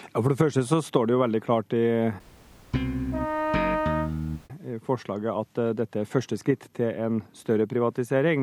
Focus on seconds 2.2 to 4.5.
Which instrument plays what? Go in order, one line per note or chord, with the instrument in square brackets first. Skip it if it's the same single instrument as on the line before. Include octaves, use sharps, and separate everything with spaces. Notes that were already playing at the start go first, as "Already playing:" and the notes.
[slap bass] C2 B2 C4
[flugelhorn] D#4
[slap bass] F#1 F#2 C#3
D#2